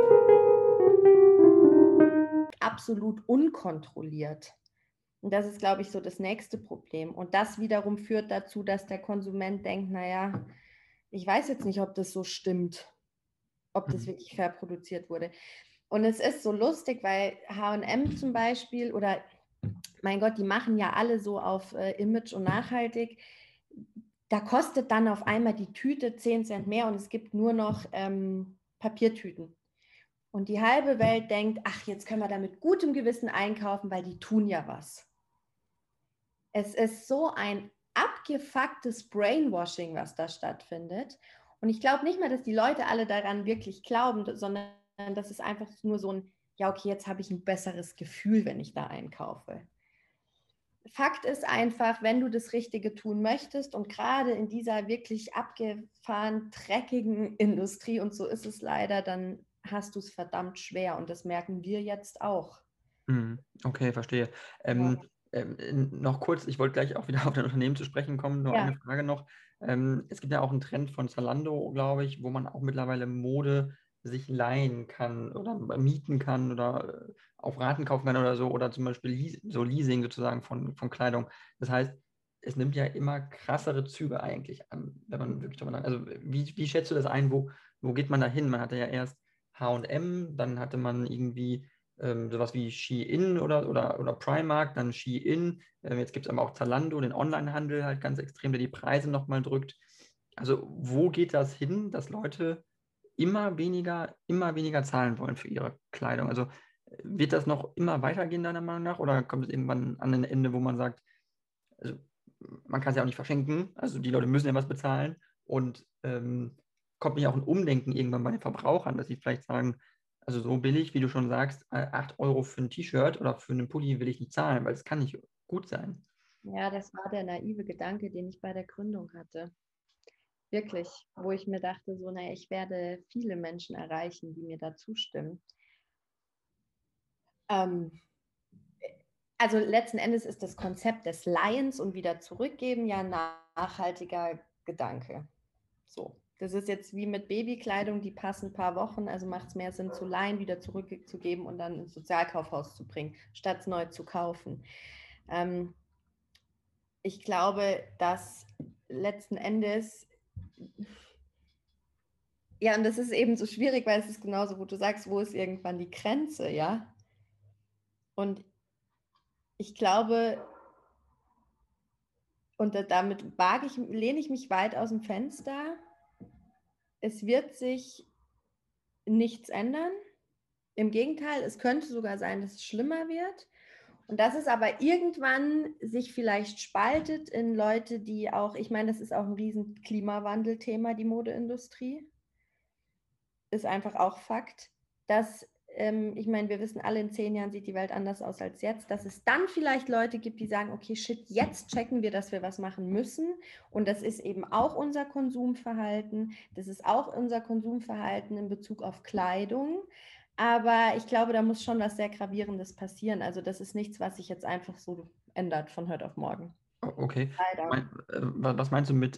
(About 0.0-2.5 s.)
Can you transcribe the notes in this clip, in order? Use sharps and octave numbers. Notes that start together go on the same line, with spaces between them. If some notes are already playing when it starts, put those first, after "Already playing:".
Already playing: A#4 B4
G#4
G#4
F#4
G4
G4
F#4
E4
F4
D4
D#4
D#4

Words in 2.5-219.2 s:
absolut unkontrolliert. Und das ist, glaube ich, so das nächste Problem. Und das wiederum führt dazu, dass der Konsument denkt, naja, ich weiß jetzt nicht, ob das so stimmt, ob das mhm. wirklich fair produziert wurde. Und es ist so lustig, weil HM zum Beispiel oder mein Gott, die machen ja alle so auf äh, Image und nachhaltig. Da kostet dann auf einmal die Tüte 10 Cent mehr und es gibt nur noch ähm, Papiertüten. Und die halbe Welt denkt, ach, jetzt können wir da mit gutem Gewissen einkaufen, weil die tun ja was. Es ist so ein abgefucktes Brainwashing, was da stattfindet. Und ich glaube nicht mal, dass die Leute alle daran wirklich glauben, sondern das ist einfach nur so ein, ja, okay, jetzt habe ich ein besseres Gefühl, wenn ich da einkaufe. Fakt ist einfach, wenn du das Richtige tun möchtest und gerade in dieser wirklich abgefahren, dreckigen Industrie, und so ist es leider, dann hast du es verdammt schwer und das merken wir jetzt auch. Mhm. Okay, verstehe. Ähm, ja. ähm, noch kurz, ich wollte gleich auch wieder auf dein Unternehmen zu sprechen kommen, nur ja. eine Frage noch. Ähm, es gibt ja auch einen Trend von Zalando, glaube ich, wo man auch mittlerweile Mode sich leihen kann oder mieten kann oder äh, auf Raten kaufen kann oder so oder zum Beispiel so Leasing sozusagen von, von Kleidung. Das heißt, es nimmt ja immer krassere Züge eigentlich an, wenn man wirklich darüber nachdenkt. Also wie, wie schätzt du das ein? Wo, wo geht man da hin? Man hatte ja erst HM, dann hatte man irgendwie ähm, sowas wie Shein oder, oder, oder Primark, dann Shein. Ähm, jetzt gibt es aber auch Zalando, den Onlinehandel halt ganz extrem, der die Preise nochmal drückt. Also wo geht das hin, dass Leute immer weniger, immer weniger zahlen wollen für ihre Kleidung? Also wird das noch immer weitergehen, deiner Meinung nach? Oder kommt es irgendwann an ein Ende, wo man sagt, also man kann es ja auch nicht verschenken, also die Leute müssen ja was bezahlen und ähm, kommt nicht auch ein Umdenken irgendwann bei den Verbrauchern, dass sie vielleicht sagen, also so billig, wie du schon sagst, 8 äh, Euro für ein T-Shirt oder für einen Pulli will ich nicht zahlen, weil es kann nicht gut sein. Ja, das war der naive Gedanke, den ich bei der Gründung hatte. Wirklich, wo ich mir dachte, so, naja, ich werde viele Menschen erreichen, die mir da zustimmen. Ähm, also letzten Endes ist das Konzept des Lions und wieder zurückgeben ja nachhaltiger Gedanke. So. Das ist jetzt wie mit Babykleidung, die passen ein paar Wochen, also macht es mehr Sinn zu leihen, wieder zurückzugeben und dann ins Sozialkaufhaus zu bringen, statt es neu zu kaufen. Ähm, ich glaube, dass letzten Endes, ja, und das ist eben so schwierig, weil es ist genauso, wo du sagst, wo ist irgendwann die Grenze, ja? Und ich glaube, und damit wage ich, lehne ich mich weit aus dem Fenster, es wird sich nichts ändern. Im Gegenteil, es könnte sogar sein, dass es schlimmer wird. Und dass es aber irgendwann sich vielleicht spaltet in Leute, die auch, ich meine, das ist auch ein riesen Klimawandelthema, die Modeindustrie. Ist einfach auch Fakt, dass ähm, ich meine, wir wissen alle, in zehn Jahren sieht die Welt anders aus als jetzt, dass es dann vielleicht Leute gibt, die sagen, okay, shit, jetzt checken wir, dass wir was machen müssen. Und das ist eben auch unser Konsumverhalten. Das ist auch unser Konsumverhalten in Bezug auf Kleidung. Aber ich glaube, da muss schon was sehr Gravierendes passieren. Also das ist nichts, was sich jetzt einfach so ändert von heute auf morgen. Okay. Mein, äh, was meinst du mit